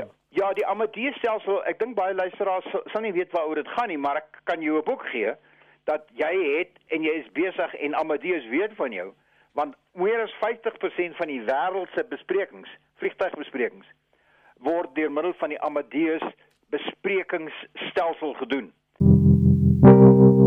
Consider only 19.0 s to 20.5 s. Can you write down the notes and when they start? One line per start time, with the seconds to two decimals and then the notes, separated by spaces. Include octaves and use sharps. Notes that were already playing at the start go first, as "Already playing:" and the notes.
Already playing: F2 C3 D#3 G3
19.83 C3 G3 C4 G4 A#4